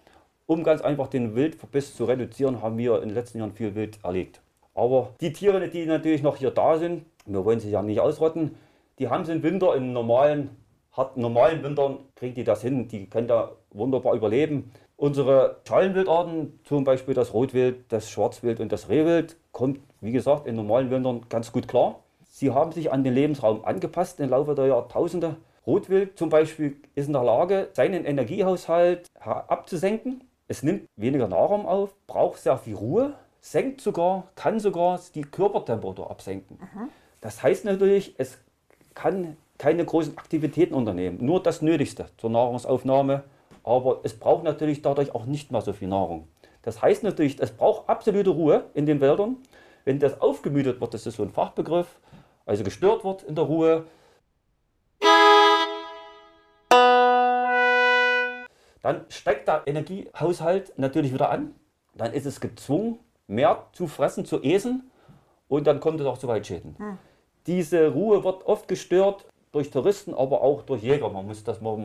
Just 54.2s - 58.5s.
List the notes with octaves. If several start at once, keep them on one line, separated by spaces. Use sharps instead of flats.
E4 G#4
B3
B4